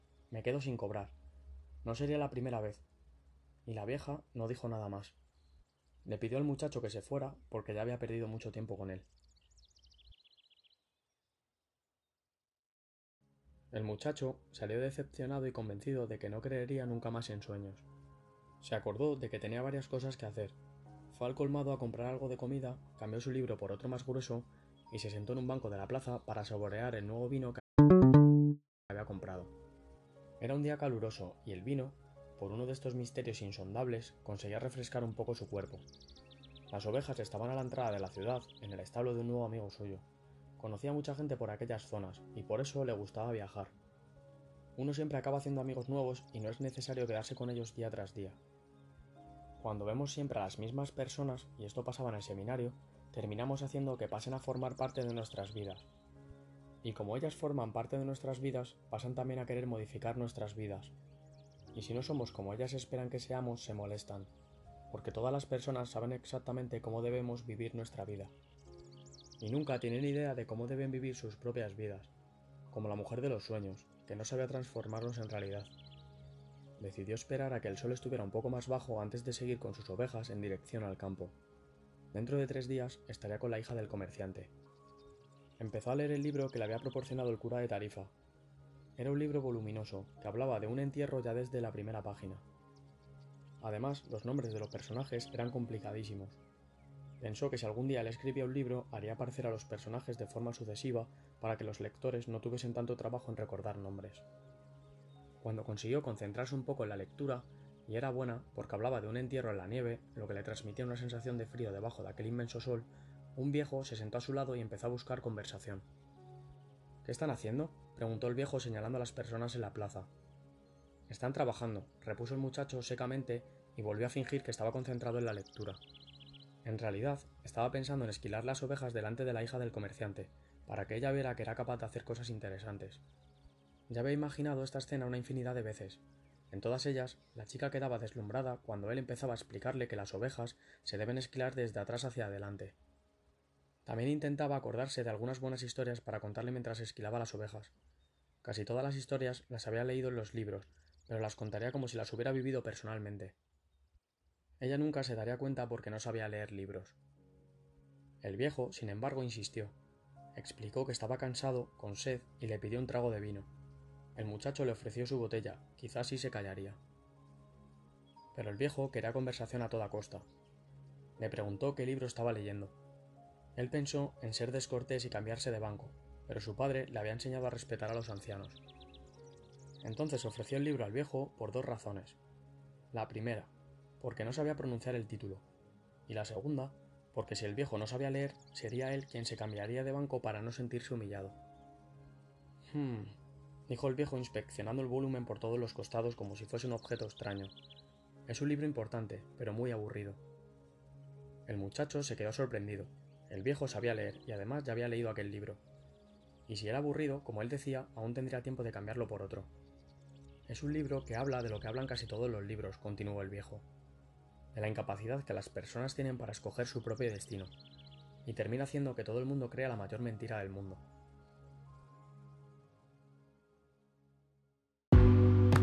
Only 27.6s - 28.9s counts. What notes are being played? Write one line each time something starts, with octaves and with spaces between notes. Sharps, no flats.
D3
F#3
C3
D3